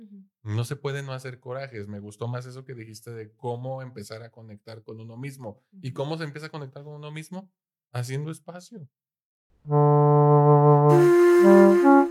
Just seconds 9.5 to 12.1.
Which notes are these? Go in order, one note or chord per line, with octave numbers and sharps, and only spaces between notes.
D3
F4
G3
C#4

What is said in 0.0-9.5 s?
No se puede no hacer corajes. Me gustó más eso que dijiste de cómo empezar a conectar con uno mismo. ¿Y cómo se empieza a conectar con uno mismo? Haciendo espacio.